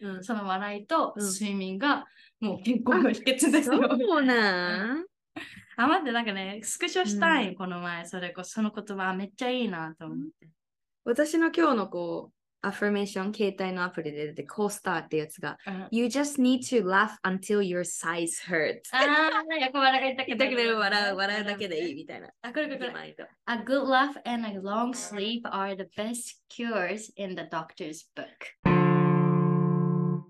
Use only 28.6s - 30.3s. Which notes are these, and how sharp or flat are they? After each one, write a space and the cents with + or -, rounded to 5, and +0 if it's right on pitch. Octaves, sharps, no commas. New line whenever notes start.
D3 +0 F3 +35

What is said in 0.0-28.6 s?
うんその笑いとうん睡眠がもう健康の秘訣ですよ。そうなんあ、待って、なんかね、スクショしたい、この前、それこそ、その言葉めっちゃいいなと思って。私の今日のこう、アファメーション、携帯のアプリで出て、コースターってやつが、うん、You just need to laugh until your size hurt. あー、横原が言ったけど。笑う、笑うだけでいいみたいな。あ、これこれこれ。A good laugh and a long sleep are the best cures in the doctor's book.